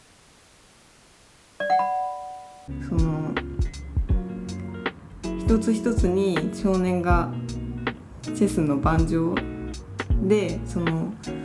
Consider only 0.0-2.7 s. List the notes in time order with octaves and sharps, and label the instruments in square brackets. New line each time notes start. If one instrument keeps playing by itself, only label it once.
[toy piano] D5
F#5
B5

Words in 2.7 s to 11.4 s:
その一つ一つに少年がチェスの盤上でその